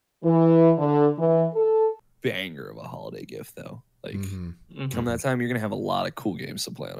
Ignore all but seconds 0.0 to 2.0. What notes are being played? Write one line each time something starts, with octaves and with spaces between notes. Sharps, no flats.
E3
D3
E3
A4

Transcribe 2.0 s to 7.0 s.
banger of a holiday gift, though. Like, Mhm, Mhm. come that time, you're going to have a lot of cool games to play on